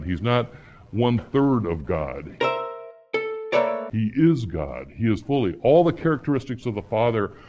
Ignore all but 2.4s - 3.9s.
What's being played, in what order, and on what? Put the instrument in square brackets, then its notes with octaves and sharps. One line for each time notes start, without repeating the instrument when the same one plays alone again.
[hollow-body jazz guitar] A#4 C5 E5
A4
A3 A#3 A4 B4 C#5 D5